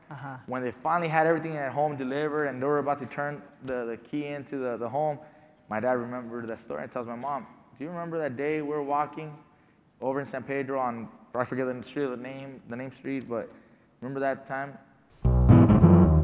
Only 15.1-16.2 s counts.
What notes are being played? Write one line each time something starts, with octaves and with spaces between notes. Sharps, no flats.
B1
G#2 B2 D#3 E3
F#1 B1 G#2
F#2 E3 F3
D#2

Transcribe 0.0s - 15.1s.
Uh-huh. When they finally had everything at home delivered and they were about to turn the, the key into the, the home, my dad remembered that story and tells my mom, "Do you remember that day we were walking over in San Pedro on I forget the street, the name, the name street, but remember that time